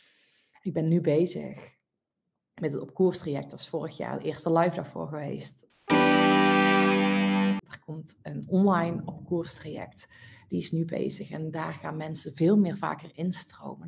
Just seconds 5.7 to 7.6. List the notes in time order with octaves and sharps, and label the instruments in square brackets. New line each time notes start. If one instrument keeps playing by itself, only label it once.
[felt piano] E2 B3 D4 [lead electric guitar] G3 B4 [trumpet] G4